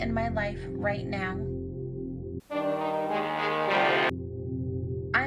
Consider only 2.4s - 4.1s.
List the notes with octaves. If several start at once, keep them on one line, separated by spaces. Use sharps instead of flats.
G2 D#3 D4
D#4
D#2 D#3 G#3
G#3
D2 C3 F3 G3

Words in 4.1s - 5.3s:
I